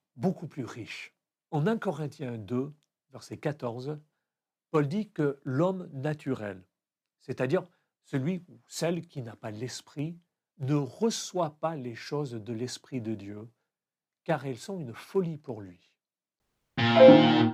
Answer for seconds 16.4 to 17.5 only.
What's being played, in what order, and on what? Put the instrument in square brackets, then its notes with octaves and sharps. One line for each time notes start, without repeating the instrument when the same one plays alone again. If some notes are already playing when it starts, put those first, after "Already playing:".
[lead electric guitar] A#2
[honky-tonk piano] C5 E5
D#3